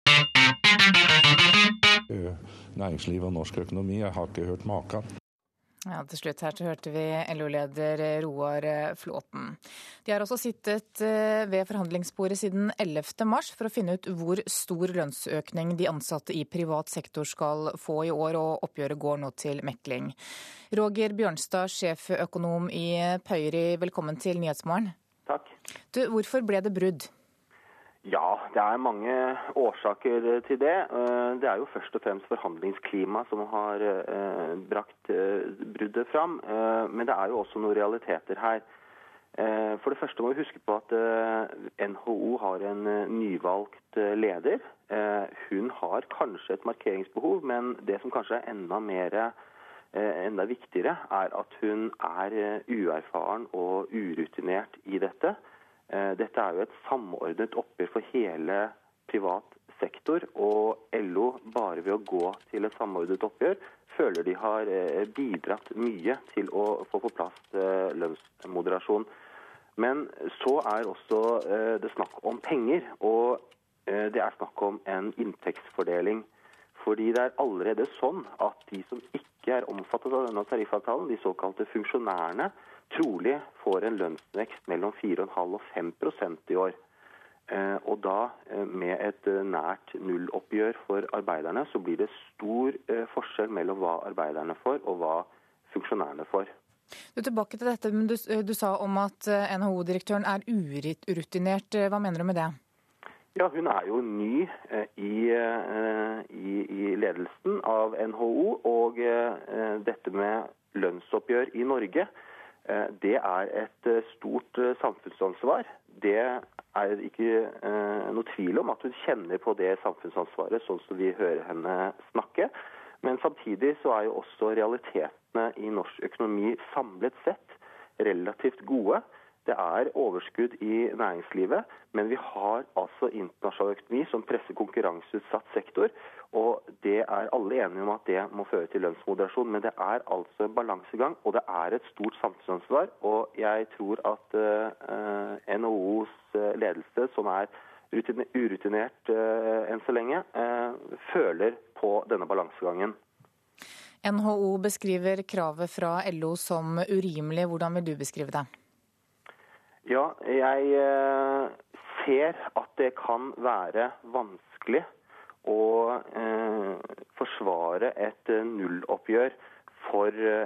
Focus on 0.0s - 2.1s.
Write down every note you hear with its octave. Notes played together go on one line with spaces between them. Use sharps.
D3
C3
G#3
G3
F3
D#3
D3
F3
G#3
G#3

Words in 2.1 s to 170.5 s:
eh, næringsliv og norsk økonomi. Jeg har ikke hørt maken. Ja, Til slutt her så hørte vi LO-leder Roar Flåten. De har også sittet eh, ved forhandlingsbordet siden 11. mars for å finne ut hvor stor lønnsøkning de ansatte i privat sektor skal få i år, og oppgjøret går nå til mekling. Roger Bjørnstad, sjeføkonom i Pøyri, velkommen til Nyhetsmorgen. Takk. Du, hvorfor ble det brudd? Ja, det er mange årsaker til det. Eh, det er jo først og fremst forhandlingsklima som har eh, brakt eh, bruddet fram. Men det er jo også noen realiteter her. For det første må vi huske på at NHO har en nyvalgt leder. Hun har kanskje et markeringsbehov, men det som kanskje er enda, mer, enda viktigere, er at hun er uerfaren og urutinert i dette. Eh, dette er jo et samordnet oppgjør for hele privat sektor, og LO, bare ved å gå til et samordnet oppgjør, føler de har eh, bidratt mye til å få på plass eh, lønnsmoderasjon. Men så er også det snakk om penger, og det er snakk om en inntektsfordeling. Fordi det er allerede sånn at de som ikke er omfattet av denne tariffavtalen, de såkalte funksjonærene, trolig får en lønnsvekst mellom 4,5 og 5% i år. Eh, og da eh, med et eh, nært nulloppgjør for arbeiderne, så blir det stor forskjell mellom hva arbeiderne får og hva funksjonærene får. Du, tilbake til dette, men du, du sa om at NHO-direktøren er urutinert. Hva mener du med det? Ja, Hun er jo ny i, i, i ledelsen av NHO. Og dette med lønnsoppgjør i Norge Det er et stort samfunnsansvar. Det er ikke noe tvil om at hun kjenner på det samfunnsansvaret, sånn som vi hører henne snakke. Men samtidig så er jo også realitetene i norsk økonomi samlet sett relativt gode. Det er overskudd i næringslivet, men vi har altså internasjonal økonomi som presser konkurranseutsatt sektor. Og det er alle enige om at det må føre til lønnsmoderasjon. Men det er altså en balansegang, og det er et stort samfunnsansvar. Og jeg tror at uh, eh, NHOs eh, ledelse, som er urutinert uh, enn så lenge, uh, føler på denne balansegangen. NHO beskriver kravet fra LO som urimelig. Hvordan vil du beskrive det? Ja, jeg eh, ser at det kan være vanskelig å eh, forsvare et eh, nulloppgjør for